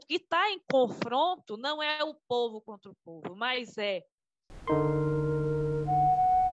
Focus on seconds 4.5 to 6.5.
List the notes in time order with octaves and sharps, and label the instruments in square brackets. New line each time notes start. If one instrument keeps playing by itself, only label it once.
[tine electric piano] D3 D#4 C6 [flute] A#4
[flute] F#5
F#5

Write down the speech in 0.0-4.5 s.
tá em confronto não é o povo contra o povo, mas é